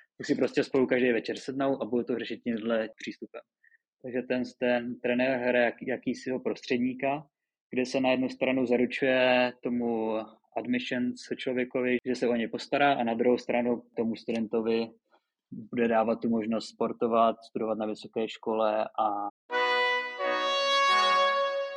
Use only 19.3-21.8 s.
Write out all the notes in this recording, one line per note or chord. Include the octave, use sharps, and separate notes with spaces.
B3 D#4 F#4 B4
B3 D#4 F#4 C#5
G#3 B3 F#4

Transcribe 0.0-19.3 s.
tak si prostě spolu každý večer sednou a budou to řešit tímhle přístupem. Takže ten, ten trenér hraje jak, jakýsiho prostředníka, kde se na jednu stranu zaručuje tomu admissions člověkovi, že se o ně postará a na druhou stranu tomu studentovi bude dávat tu možnost sportovat, studovat na vysoké škole a